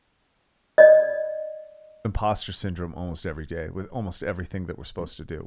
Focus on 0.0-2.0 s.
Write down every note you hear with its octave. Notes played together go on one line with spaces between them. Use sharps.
D5 D#5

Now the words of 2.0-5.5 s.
imposter syndrome almost every day with almost everything that we're supposed to do.